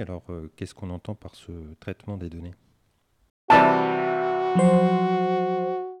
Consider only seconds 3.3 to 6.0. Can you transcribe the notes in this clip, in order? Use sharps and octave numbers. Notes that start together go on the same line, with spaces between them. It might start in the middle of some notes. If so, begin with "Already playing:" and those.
C3 E3 G3 F#4 E5 A5
F3 F#3 C5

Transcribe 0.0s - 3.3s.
Alors, euh, qu'est-ce qu'on entend par ce traitement des données?